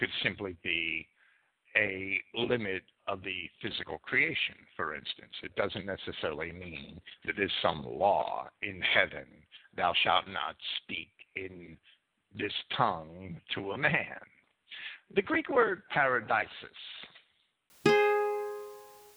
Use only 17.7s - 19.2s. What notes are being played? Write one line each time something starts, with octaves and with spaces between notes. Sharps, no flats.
G#4 C5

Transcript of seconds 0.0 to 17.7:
could simply be a limit of the physical creation, for instance. It doesn't necessarily mean that there's some law in heaven, thou shalt not speak in this tongue to a man. The Greek word paradises.